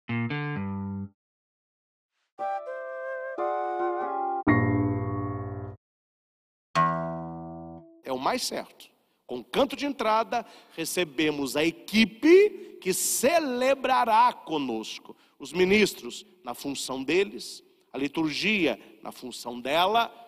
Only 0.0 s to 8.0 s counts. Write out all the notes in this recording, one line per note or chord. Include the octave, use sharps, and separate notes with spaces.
A#2
D3
G2
D5 E5 G5
C5
F4 G#4 D5 F#5
F4
C#4 G4 G#5
A#1 G2 C#6 A#6 C7
E2